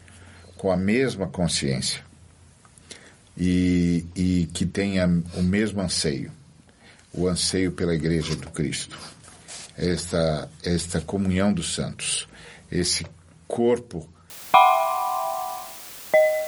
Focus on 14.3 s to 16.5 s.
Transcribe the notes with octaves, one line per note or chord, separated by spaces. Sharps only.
E5 F#5 G5 B5 C6 D6
D#5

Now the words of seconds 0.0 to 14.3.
com a mesma consciência e, e que tenha o mesmo anseio, o anseio pela Igreja do Cristo, esta, esta comunhão dos santos, esse corpo